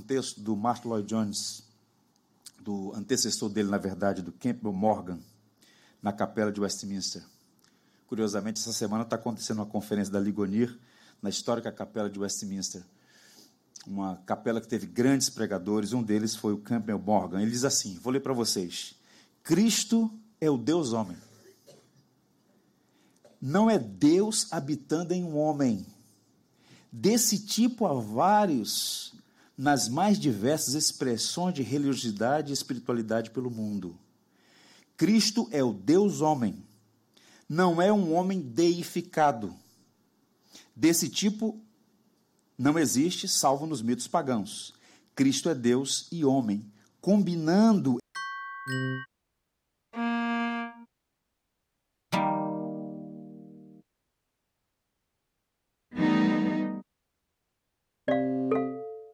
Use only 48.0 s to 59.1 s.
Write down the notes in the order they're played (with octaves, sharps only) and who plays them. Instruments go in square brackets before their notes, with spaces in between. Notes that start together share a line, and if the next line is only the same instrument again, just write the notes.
[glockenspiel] C#6 G6 B6
[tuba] C3 [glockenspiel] G6 A#6 F#7
[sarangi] A#3
[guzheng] D#3 G3 A#3
[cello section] D#3 E3 G3 A3 B3 D#4
[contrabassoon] C3 [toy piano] D5 F5
[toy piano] A4 F5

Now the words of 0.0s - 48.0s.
texto do Mark Lloyd Jones, do antecessor dele, na verdade, do Campbell Morgan, na capela de Westminster. Curiosamente, essa semana está acontecendo uma conferência da Ligonir na histórica capela de Westminster. Uma capela que teve grandes pregadores, um deles foi o Campbell Morgan. Ele diz assim: vou ler para vocês. Cristo é o Deus homem. Não é Deus habitando em um homem. Desse tipo há vários nas mais diversas expressões de religiosidade e espiritualidade pelo mundo. Cristo é o Deus homem. Não é um homem deificado. Desse tipo não existe, salvo nos mitos pagãos. Cristo é Deus e homem, combinando